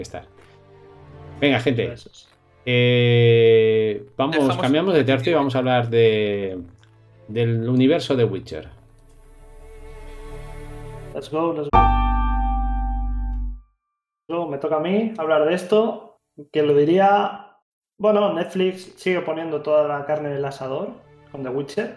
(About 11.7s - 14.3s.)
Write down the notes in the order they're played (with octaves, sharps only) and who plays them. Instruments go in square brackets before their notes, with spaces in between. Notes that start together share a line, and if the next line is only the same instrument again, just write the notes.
[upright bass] G1 C4 [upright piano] G5 A5 D6